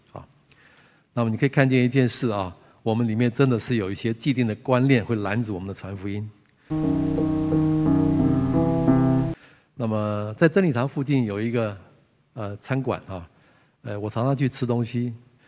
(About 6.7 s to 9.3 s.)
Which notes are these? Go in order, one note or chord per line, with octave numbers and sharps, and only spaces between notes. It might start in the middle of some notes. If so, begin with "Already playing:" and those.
Already playing: D#3
F#2
D#3
D#3
F#2
C3
E3
C3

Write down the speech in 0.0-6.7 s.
啊！”那么你可以看见一件事啊，我们里面真的是有一些既定的观念会拦阻我们的传福音。